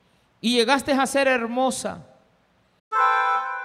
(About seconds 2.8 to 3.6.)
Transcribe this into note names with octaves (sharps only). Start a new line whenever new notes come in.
A4 B4 C5 G5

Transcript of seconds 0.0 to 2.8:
y llegaste a ser hermosa